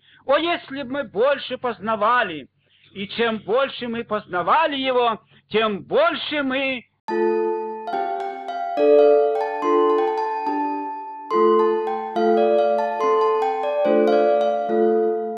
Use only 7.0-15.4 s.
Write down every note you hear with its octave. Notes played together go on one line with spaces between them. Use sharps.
A3 F4 A4 A5
F5
C4 G4 G5
G5
F5
D4 A4 D5
F5
G5
A5
D4 F4 A4 C6
A5
G5
A5
A5
D4 G4 A5
A3 F4 A4 C6
A5
G5
A3 F4 A4 F5
D5
F5
A5
C4 A4 C6
A5
G5
D5
A3 D4 F4 A4 C5
F5
D5
F5
A3 F4 A4